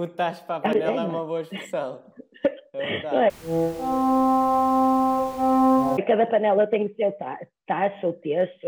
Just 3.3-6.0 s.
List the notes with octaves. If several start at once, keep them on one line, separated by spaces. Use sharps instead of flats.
E3
C4
C4
C#3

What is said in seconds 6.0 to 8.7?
é, cada panela tem o seu ta tacho ou texto.